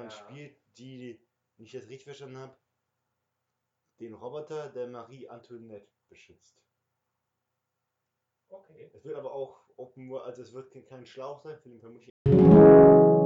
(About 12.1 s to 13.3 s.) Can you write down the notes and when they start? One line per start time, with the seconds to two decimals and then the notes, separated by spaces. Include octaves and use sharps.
12.26 C#3
12.32 F#3
12.39 C#4
12.45 E3
12.51 G#3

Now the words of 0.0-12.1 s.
Ja. spielt die, wenn ich das richtig verstanden habe, den Roboter, der Marie Antoinette beschützt. Okay. Es wird aber auch Open World, also es wird ke- kein Schlauch sein, für den vermutlich